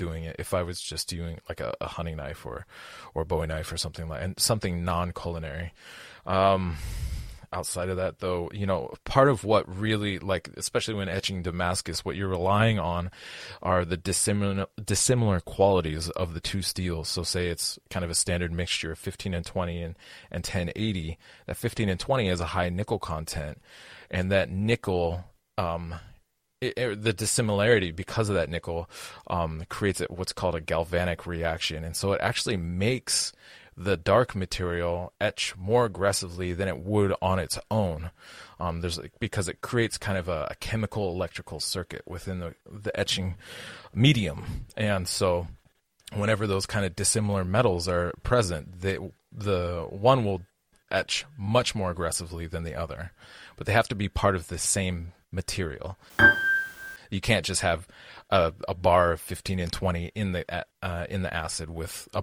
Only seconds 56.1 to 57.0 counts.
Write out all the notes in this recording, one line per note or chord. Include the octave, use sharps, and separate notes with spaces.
G6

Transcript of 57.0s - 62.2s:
You can't just have a, a bar of 15 and 20 in the uh, in the acid with a